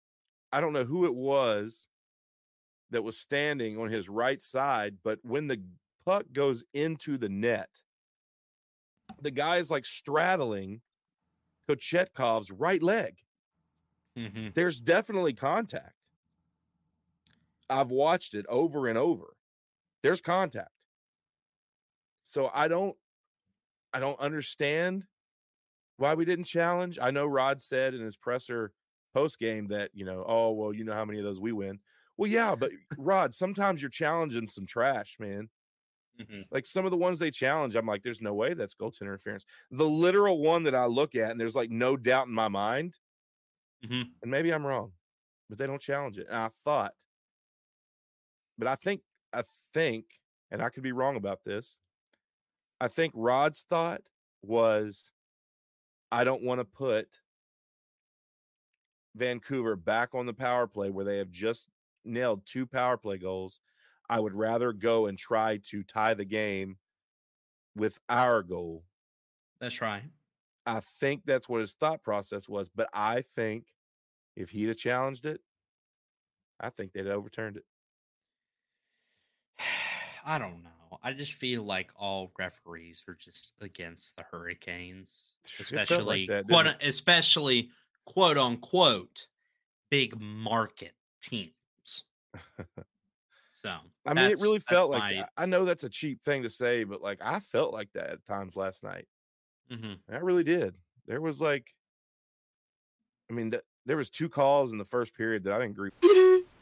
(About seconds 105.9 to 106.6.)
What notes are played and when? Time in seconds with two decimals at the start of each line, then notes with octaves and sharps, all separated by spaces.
106.02 F4
106.08 G#4
106.14 F#4